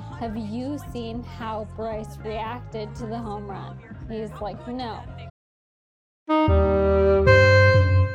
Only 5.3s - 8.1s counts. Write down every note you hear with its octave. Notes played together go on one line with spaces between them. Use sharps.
D#4
D#2 G3
G2 C5
F#2